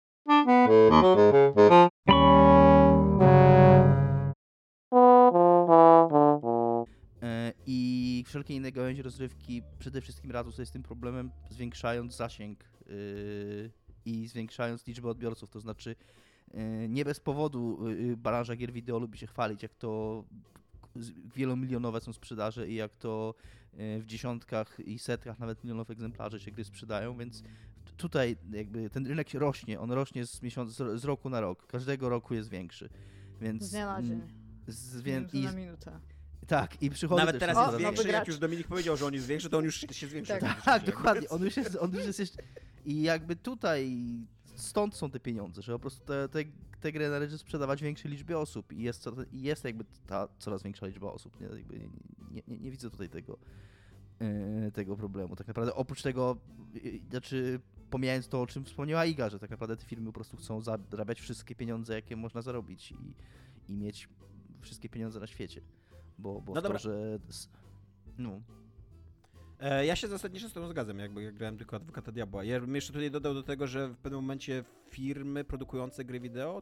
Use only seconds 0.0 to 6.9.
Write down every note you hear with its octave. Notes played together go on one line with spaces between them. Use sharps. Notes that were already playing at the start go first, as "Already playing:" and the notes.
D4
B3
A2
D#2
F#3
G#2
C#3
G#2
F3
D#2 G3 C#4 B5 C#6
G1 C#3 F#3
B3
F3
E3
D3
A#2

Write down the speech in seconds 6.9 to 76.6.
E, I wszelkie inne gałęzie rozrywki przede wszystkim radzą sobie z tym problemem, zwiększając zasięg e, i zwiększając liczbę odbiorców. To znaczy, nie bez powodu branża gier wideo lubi się chwalić, jak to wielomilionowe są sprzedaże i jak to e, w dziesiątkach i setkach nawet milionów egzemplarzy się gry sprzedają, więc tutaj jakby ten rynek rośnie, on rośnie z, miesiąc, z z roku na rok, każdego roku jest większy, więc... Z dnia na dzień. mm, Z, Więc więc, na i, minutę. tak, i przychody Nawet teraz jest większy, jak już Dominik powiedział, że on jest większy, to on już się zwiększył. Tak. Tak, dokładnie. On już jest, on już jest jeszcze... I jakby tutaj stąd są te pieniądze, że po prostu te, te, te gry należy sprzedawać większej liczbie osób i jest, i jest jakby ta coraz większa liczba osób. Nie, nie, nie, nie, nie widzę tutaj tego, e, tego problemu. Tak naprawdę oprócz tego, e, znaczy pomijając to, o czym wspomniała Iga, że tak naprawdę te firmy po prostu chcą zarabiać wszystkie pieniądze, jakie można zarobić i, i mieć wszystkie pieniądze na świecie. Bo, bo No to, że... No. E, Ja się zasadniczo z tym zgadzam, jakby jak grałem tylko Adwokata Diabła. Ja bym jeszcze tutaj dodał do tego, że w pewnym momencie firmy produkujące gry wideo